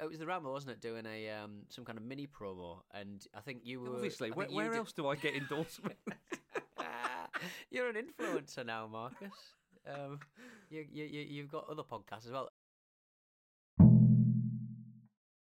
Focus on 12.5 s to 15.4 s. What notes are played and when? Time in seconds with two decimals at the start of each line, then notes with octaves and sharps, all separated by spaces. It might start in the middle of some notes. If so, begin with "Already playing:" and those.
13.80 B2 E3 G#3 A3